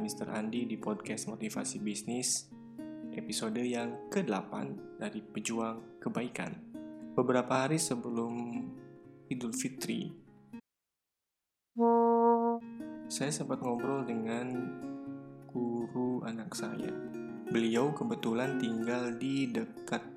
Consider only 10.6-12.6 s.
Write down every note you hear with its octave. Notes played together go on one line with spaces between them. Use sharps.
A#3